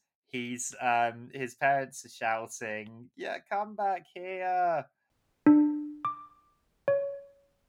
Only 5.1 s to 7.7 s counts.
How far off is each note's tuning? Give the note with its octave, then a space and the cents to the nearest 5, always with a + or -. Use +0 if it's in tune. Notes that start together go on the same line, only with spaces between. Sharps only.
D4 +20
D6 +10
C#5 +15